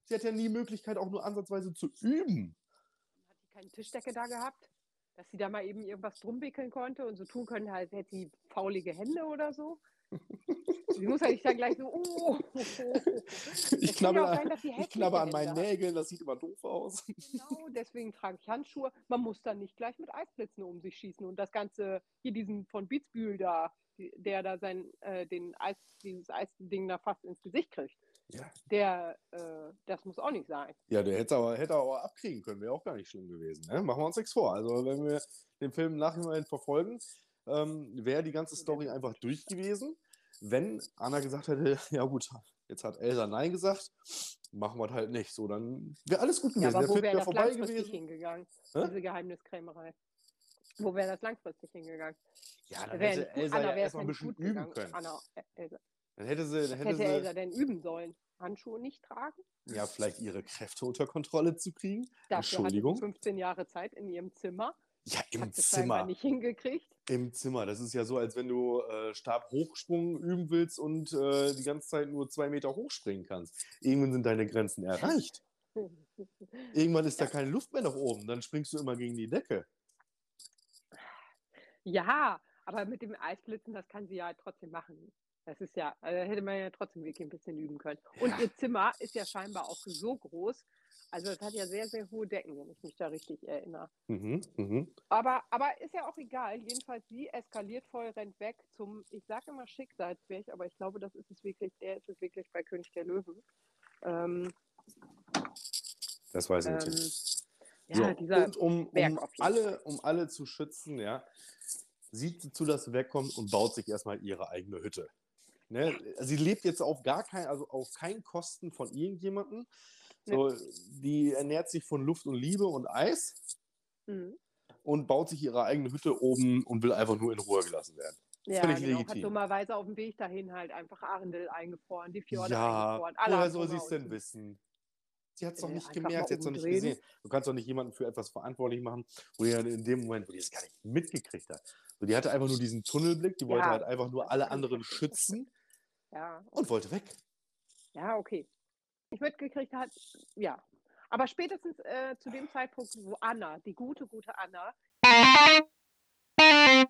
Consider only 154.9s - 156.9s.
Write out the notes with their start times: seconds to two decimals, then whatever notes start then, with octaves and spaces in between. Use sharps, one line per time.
155.04 B3
155.11 A#3
155.23 C4
155.35 D4
155.46 D#4
156.39 D#4
156.51 D4
156.66 C4